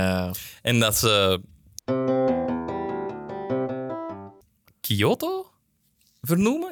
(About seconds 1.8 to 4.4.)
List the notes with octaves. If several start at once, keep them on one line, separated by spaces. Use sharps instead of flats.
C3
C4
E2
E2
G3
D2
D2
G3
C3
C3
E4
G2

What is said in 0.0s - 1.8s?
ja. En dat ze